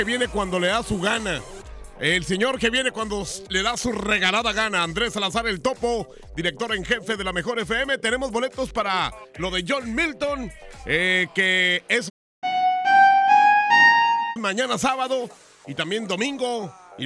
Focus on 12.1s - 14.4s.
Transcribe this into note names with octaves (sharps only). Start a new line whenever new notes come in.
F#5
G5
G#5
A#5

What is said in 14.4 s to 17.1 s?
mañana sábado y también domingo. Y